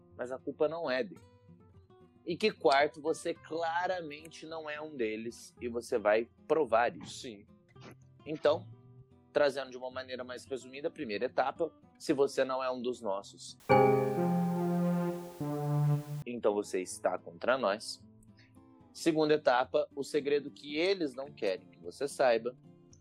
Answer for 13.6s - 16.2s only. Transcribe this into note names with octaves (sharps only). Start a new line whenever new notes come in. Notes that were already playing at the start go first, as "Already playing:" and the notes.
C3 G#3 G#4 C5 G#5
F3
D3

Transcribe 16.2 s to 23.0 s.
então você está contra nós. Segunda etapa, o segredo que eles não querem que você saiba.